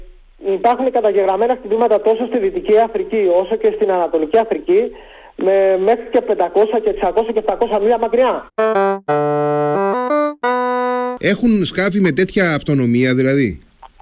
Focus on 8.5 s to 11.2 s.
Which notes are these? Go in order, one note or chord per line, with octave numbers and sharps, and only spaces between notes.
A3
G3
D3
G3
B3
D4
B3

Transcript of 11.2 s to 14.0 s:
Έχουν σκάφη με τέτοια αυτονομία δηλαδή;